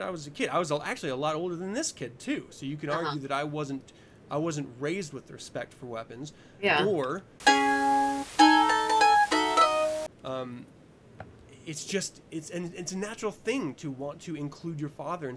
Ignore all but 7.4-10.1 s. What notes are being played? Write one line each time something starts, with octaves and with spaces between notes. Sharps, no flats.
C#4 G#4 G#5
D#4 A4 G#5
A5
A5
G#5
D#4 F#4 A4 E5
E5
D#5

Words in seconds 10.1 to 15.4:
um, it's just it's and it's a natural thing to want to include your father in